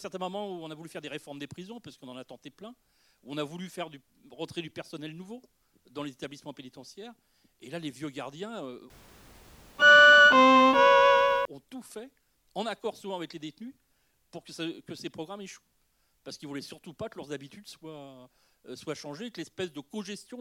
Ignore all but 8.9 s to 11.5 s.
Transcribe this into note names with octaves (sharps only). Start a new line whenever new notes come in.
D5 F#6
C4 C5
B4 C#5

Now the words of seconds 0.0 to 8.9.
certain moment où on a voulu faire des réformes des prisons, parce qu'on en a tenté plein, où on a voulu faire du retrait du personnel nouveau dans les établissements pénitentiaires. Et là, les vieux gardiens euh,